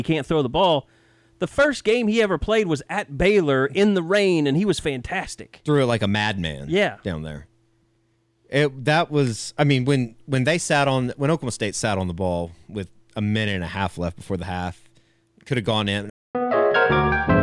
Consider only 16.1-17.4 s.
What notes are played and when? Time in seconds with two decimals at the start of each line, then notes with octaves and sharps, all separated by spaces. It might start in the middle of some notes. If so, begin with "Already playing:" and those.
16.35 B3
16.51 F4 G#4 C#5 D#5 E5
16.74 A#4 C5 F#5 F6 G#6
16.90 D2 F#4 A#5 D6 G#6
17.12 G5
17.27 A#1 E2 G2 C5 E5